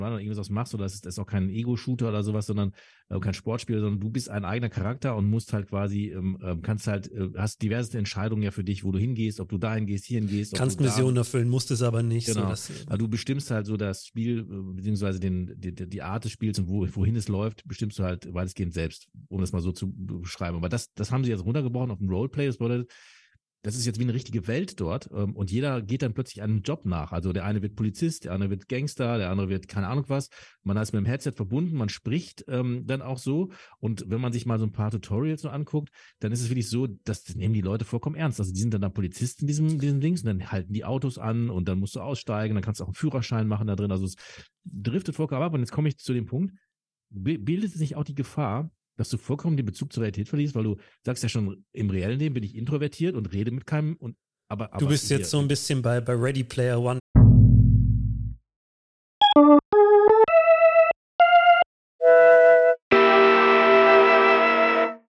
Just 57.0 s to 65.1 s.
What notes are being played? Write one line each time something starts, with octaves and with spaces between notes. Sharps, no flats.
A1 G#2 B2
G#5
D4
G#4
A4
E5
F5
B4 E5
A#3 E4 G4 E5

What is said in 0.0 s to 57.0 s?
Run oder irgendwas machst oder das ist, das ist auch kein Ego-Shooter oder sowas, sondern äh, kein Sportspiel, sondern du bist ein eigener Charakter und musst halt quasi, ähm, ähm kannst halt, äh, hast diverse Entscheidungen ja für dich, wo du hingehst, ob du dahin gehst, hierhin gehst. Kannst Missionen erfüllen, musst es aber nicht. Genau. So, dass, also du bestimmst halt so das Spiel, äh, beziehungsweise den die, die Art des Spiels und wo, wohin es läuft, bestimmst du halt weitestgehend selbst, um das mal so zu beschreiben. Aber das, das haben sie jetzt runtergebrochen auf ein Roleplay. Das bedeutet, das ist jetzt wie eine richtige Welt dort ähm, und jeder geht dann plötzlich einem Job nach. Also der eine wird Polizist, der andere wird Gangster, der andere wird keine Ahnung was. Man ist mit dem Headset verbunden, man spricht ähm, dann auch so und wenn man sich mal so ein paar Tutorials so anguckt, dann ist es wirklich so, das nehmen die Leute vollkommen ernst. Also die sind dann da Polizisten in diesem, diesem Dings und dann halten die Autos an und dann musst du aussteigen, dann kannst du auch einen Führerschein machen da drin. Also es driftet vollkommen ab und jetzt komme ich zu dem Punkt, bildet sich auch die Gefahr, dass du vollkommen den Bezug zur Realität verlierst, weil du sagst ja schon, im reellen Leben bin ich introvertiert und rede mit keinem und aber, aber du bist jetzt so ein bisschen bei, bei Ready Player One.